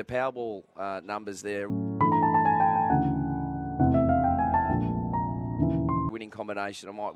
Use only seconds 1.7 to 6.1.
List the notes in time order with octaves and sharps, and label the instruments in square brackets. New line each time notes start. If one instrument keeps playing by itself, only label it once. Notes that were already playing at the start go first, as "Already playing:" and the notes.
Already playing: [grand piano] A2 F#3 A3 C#4
G2 E3 A3 B5
A#5
A5
A5
G#5
G5
G5
D2 C#3 E3 F#5
F1 E2 C3 E3 A3 F#5
E5
F5
G5
G#5
A5
A#1 A#2 F3 G#3
A#5
D#2 C#3 E3
C6